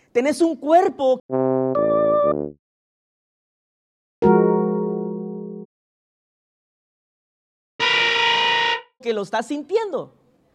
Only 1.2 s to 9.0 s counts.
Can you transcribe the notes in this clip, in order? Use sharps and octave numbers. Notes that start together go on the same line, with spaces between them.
C3
A1 D5
D2
F3 G#3 F#4 A#4
A#4 B4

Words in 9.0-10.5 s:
que lo está sintiendo.